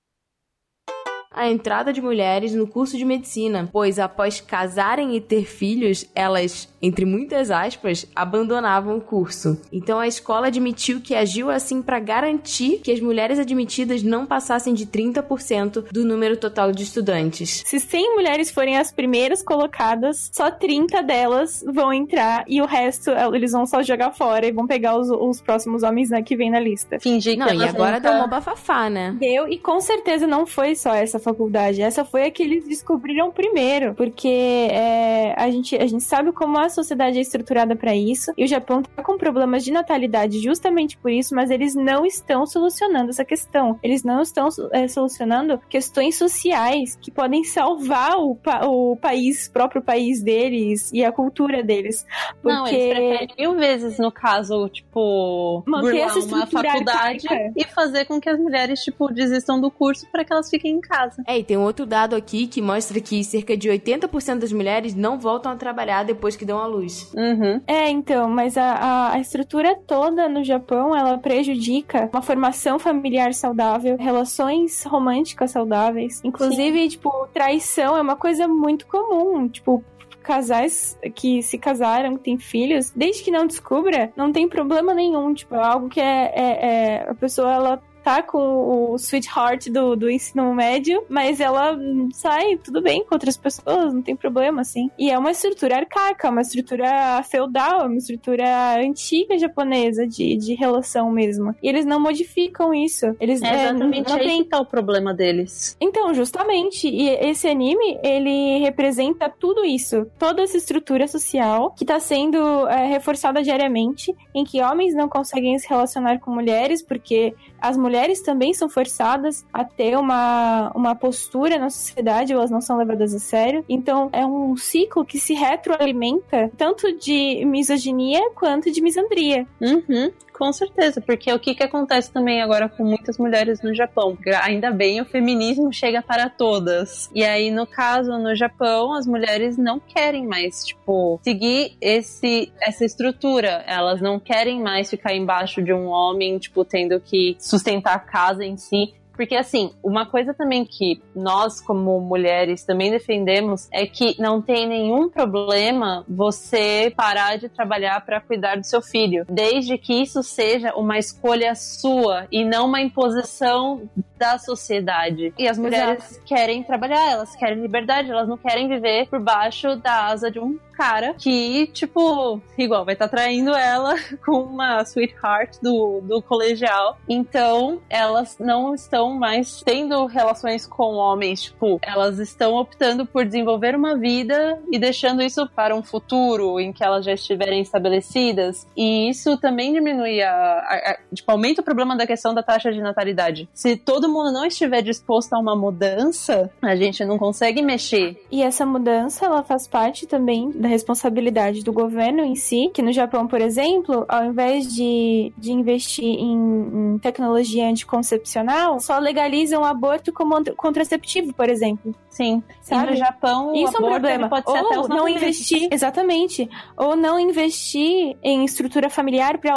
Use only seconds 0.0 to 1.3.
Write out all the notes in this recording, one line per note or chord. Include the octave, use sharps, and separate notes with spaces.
A4 C5
G4 B4